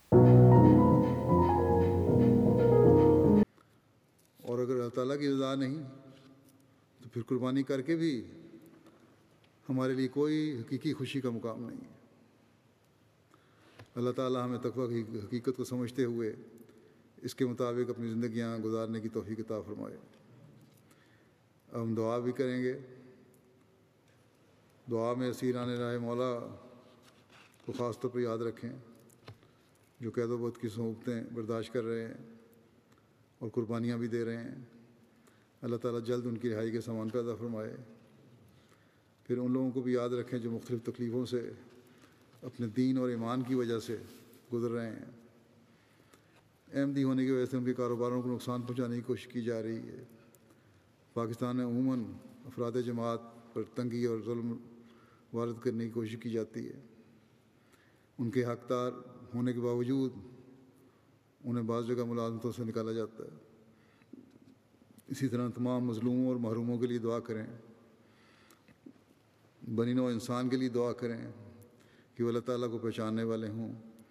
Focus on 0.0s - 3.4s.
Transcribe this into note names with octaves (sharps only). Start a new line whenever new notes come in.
B1 B2 F#3
F2 D#3 G#3 B3 A#5
B5
F1 F2 F3
F2 D3 F3 B5
A#5
G#5
A#4
F#2 F3 A#3
G#4
B1 B2 G#3 B3 A#4
B1 B2 A#3 B4
A#4
G#4
F2 D#3 A#3 A#4
D3 G#3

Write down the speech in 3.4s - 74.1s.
اور اگر اللہ تعالیٰ کی رضا نہیں تو پھر قربانی کر کے بھی ہمارے لیے کوئی حقیقی خوشی کا مقام نہیں ہے۔ اللہ تعالیٰ ہمیں تقوی کی حقیقت کو سمجھتے ہوئے اس کے مطابق اپنی زندگیاں گزارنے کی توفیق عطا فرمائے۔ اب ہم دعا بھی کریں گے۔ دعا میں اسیران راہ مولا کو خاص طور پر یاد رکھیں۔ جو قید و بت کی صحبتیں برداشت کر رہے ہیں اور قربانیاں بھی دے رہے ہیں۔ اللہ تعالیٰ جلد ان کی رہائی کے سامان پیدا فرمائے۔ پھر ان لوگوں کو بھی یاد رکھیں جو مختلف تکلیفوں سے اپنے دین اور ایمان کی وجہ سے گزر رہے ہیں۔ احمدی ہونے کی وجہ سے ان کے کاروباروں کو نقصان پہنچانے کی کوشش کی جا رہی ہے۔ پاکستان میں عموماً افراد جماعت پر تنگی اور ظلم وارد کرنے کی کوشش کی جاتی ہے۔ ان کے حقدار ہونے کے باوجود انہیں بعض جگہ ملازمتوں سے نکالا جاتا ہے۔ اسی طرح تمام مظلوموں اور محروموں کے لیے دعا کریں۔ بنی نو انسان کے لیے دعا کریں کہ وہ اللہ تعالیٰ کو پہچاننے والے ہوں